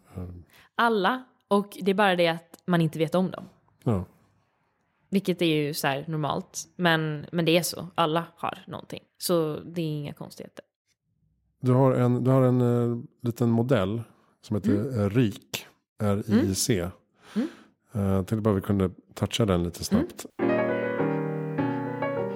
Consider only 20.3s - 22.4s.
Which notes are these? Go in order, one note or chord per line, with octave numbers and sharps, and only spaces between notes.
A#2 G3 A#3 C#4
D#5
C#5
B4
B4
D#3 G3 C#4 A#4
B2 A#3 C#4
B4
C#5
B2 G3 A#4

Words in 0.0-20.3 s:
Eh. Alla, och det är bara det att man inte vet om dem. Ja. Vilket är ju så här normalt. Men, men det är så, alla har någonting. Så det är inga konstigheter. Du har en, du har en uh, liten modell som heter mm. RIK. R-I-C. Mm. Mm. Uh, tänkte bara vi kunde toucha den lite snabbt.